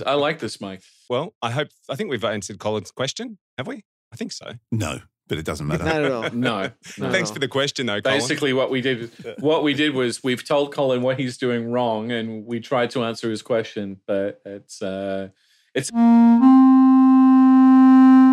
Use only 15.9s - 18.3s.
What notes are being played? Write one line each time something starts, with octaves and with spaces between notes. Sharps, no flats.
A#3
C4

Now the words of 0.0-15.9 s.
I like this, Mike. Well, I hope, I think we've answered Colin's question. Have we? I think so. No, but it doesn't matter. Not at all. No. Thanks for the question, though, Colin. Basically, what we did, what we did was we've told Colin what he's doing wrong, and we tried to answer his question. But it's uh, it's